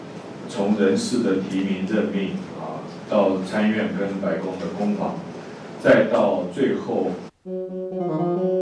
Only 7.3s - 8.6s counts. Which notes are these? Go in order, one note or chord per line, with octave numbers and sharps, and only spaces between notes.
F#3
F#3
F#3
F3
D#3
F3
F#3